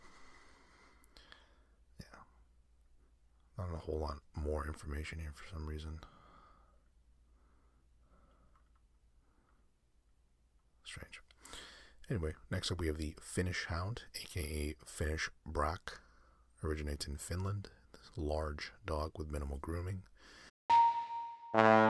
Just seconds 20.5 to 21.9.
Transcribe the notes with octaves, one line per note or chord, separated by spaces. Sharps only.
A#5
A2